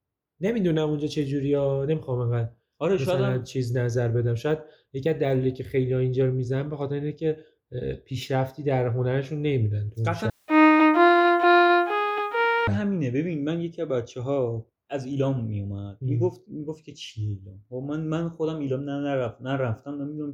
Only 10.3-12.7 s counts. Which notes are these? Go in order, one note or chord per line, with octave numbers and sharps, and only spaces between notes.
D#4
F4
F4
G#4
A#4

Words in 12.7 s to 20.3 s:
همینه. ببین من یکی از بچه ها از ایلام میومد. می‌گفت می‌گفت که چیه ایلام؟ خب من من خودم ایلام نه نرفت نه رفتم نمی‌دونم